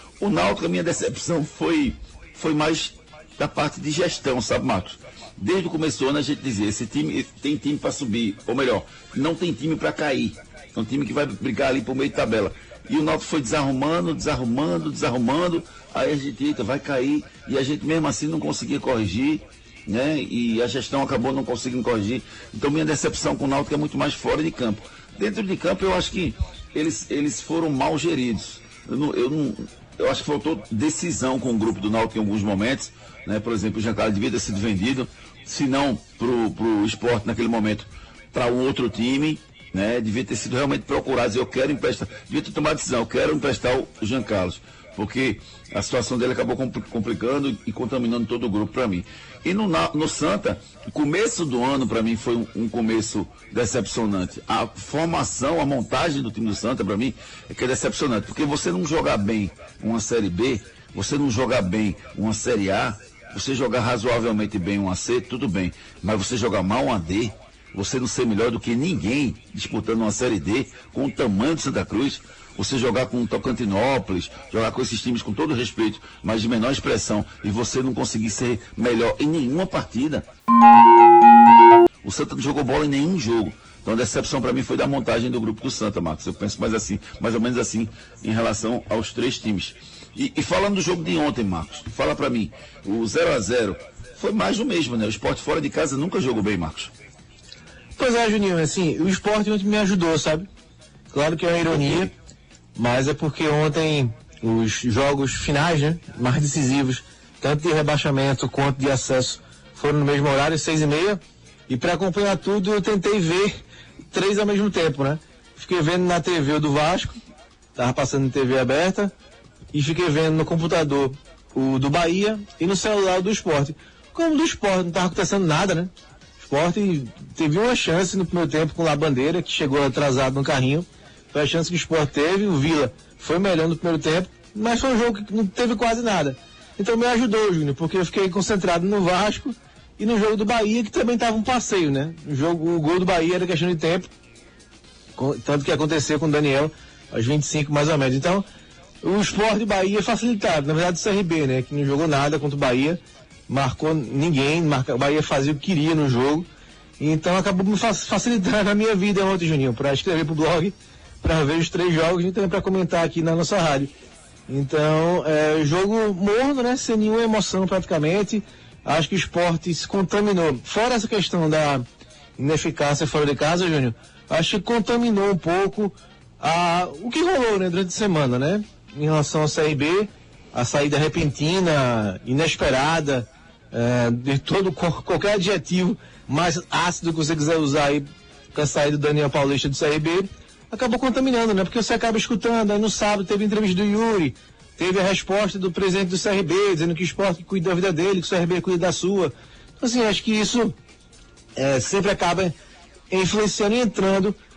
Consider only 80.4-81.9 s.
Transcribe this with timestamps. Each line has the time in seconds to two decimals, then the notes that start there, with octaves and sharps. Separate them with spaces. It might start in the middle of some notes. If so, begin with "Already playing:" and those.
80.48 A#3 C6
80.61 G#5
80.73 A#5
80.85 F4
80.98 G#5
81.22 A#3 G#5
81.46 A#5
81.59 F4
81.71 F5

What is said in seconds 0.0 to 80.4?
O Náutico, a minha decepção foi, foi mais da parte de gestão, sabe, Marcos? Desde o começo do ano a gente dizia, esse time tem time para subir, ou melhor, não tem time para cair. É um time que vai brigar ali por meio de tabela. E o Náutico foi desarrumando, desarrumando, desarrumando. Aí a gente, eita, vai cair. E a gente mesmo assim não conseguia corrigir, né? E a gestão acabou não conseguindo corrigir. Então minha decepção com o Náutico é muito mais fora de campo. Dentro de campo eu acho que eles, eles foram mal geridos. Eu não, eu não, eu acho que faltou decisão com o grupo do Náutico em alguns momentos. Né? Por exemplo, o Giancarlo devia ter sido vendido, se não para o esporte naquele momento, para um outro time. Né? Devia ter sido realmente procurado, eu quero emprestar, devia ter tomado decisão, eu quero emprestar o Jean Carlos, porque a situação dele acabou complicando e contaminando todo o grupo para mim. E no, no Santa, o começo do ano para mim foi um, um, começo decepcionante. A formação, a montagem do time do Santa para mim é que é decepcionante, porque você não jogar bem uma Série B, você não jogar bem uma Série A, você jogar razoavelmente bem uma C, tudo bem, mas você jogar mal uma D, você não ser melhor do que ninguém disputando uma Série D com o tamanho do Santa Cruz, você jogar com o Tocantinópolis, jogar com esses times com todo respeito, mas de menor expressão, e você não conseguir ser melhor em nenhuma partida.